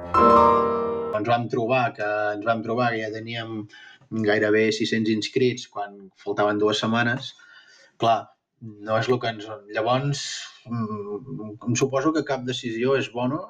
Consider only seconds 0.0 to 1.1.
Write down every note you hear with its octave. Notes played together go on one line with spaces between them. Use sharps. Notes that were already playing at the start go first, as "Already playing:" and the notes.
Already playing: F2
E3 G3 A#3 C6 E6
C6
A#5 D6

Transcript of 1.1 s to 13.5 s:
ens vam trobar, que ens vam trobar que ja teníem gairebé 600 inscrits quan faltaven dues setmanes, clar, no és el que ens... Llavors, mm, em suposo que cap decisió és bona